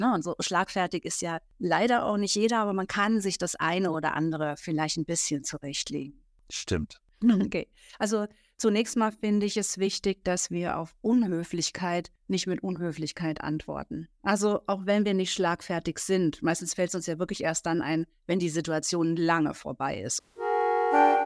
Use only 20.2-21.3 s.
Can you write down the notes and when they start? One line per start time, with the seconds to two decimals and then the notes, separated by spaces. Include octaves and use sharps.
20.38 F#4 G#4 A#4
20.93 D4 G5